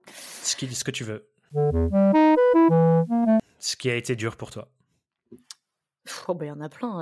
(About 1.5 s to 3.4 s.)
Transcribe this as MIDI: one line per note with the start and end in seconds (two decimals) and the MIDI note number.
1.54 1.70 50
1.72 1.86 40
1.92 2.10 55
2.13 2.36 63
2.37 2.52 71
2.54 2.66 64
2.70 3.00 52
3.09 3.25 58
3.26 3.37 57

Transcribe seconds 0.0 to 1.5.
ce, qui, ce que tu veux.